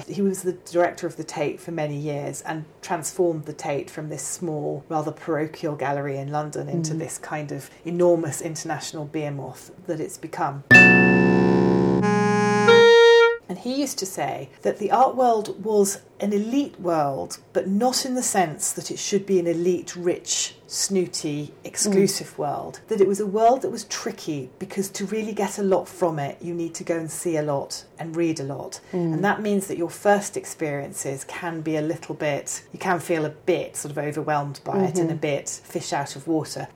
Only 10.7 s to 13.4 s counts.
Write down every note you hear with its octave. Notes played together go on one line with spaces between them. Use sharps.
C#2 B2 F#3 A6 E7
G#3
A#4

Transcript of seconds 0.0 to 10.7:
He was the director of the Tate for many years and transformed the Tate from this small, rather parochial gallery in London into mm. this kind of enormous international behemoth that it's become.